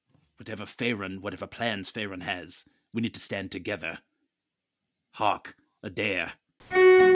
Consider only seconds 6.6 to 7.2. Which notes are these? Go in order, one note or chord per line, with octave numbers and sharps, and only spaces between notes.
F#4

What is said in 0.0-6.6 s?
Whatever Faerun, whatever plans Faerun has, we need to stand together. Hark, Adair,